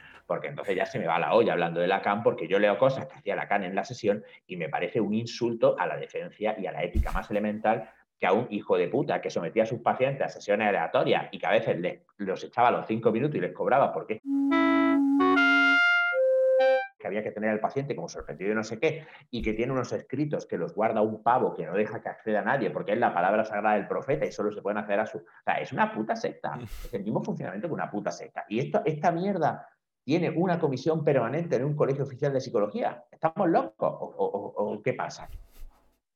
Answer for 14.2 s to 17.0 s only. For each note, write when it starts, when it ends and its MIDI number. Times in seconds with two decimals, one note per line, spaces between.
14.25 15.72 61
14.51 14.94 64
15.20 15.31 66
15.37 16.14 77
16.13 16.75 72
16.60 16.83 79